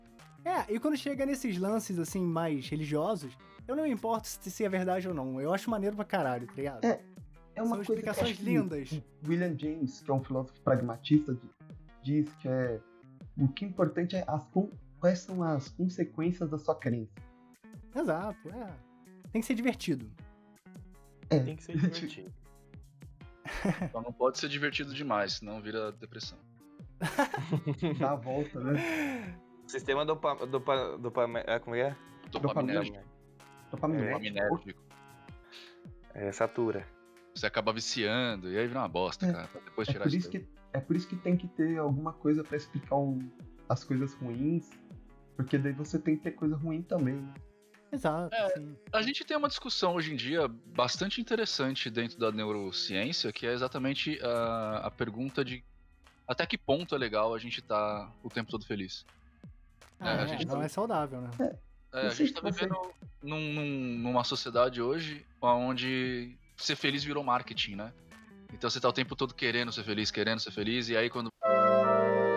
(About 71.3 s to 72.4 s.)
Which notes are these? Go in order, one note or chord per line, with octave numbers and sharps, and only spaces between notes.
A2 G3 C5 E5
A#4 D5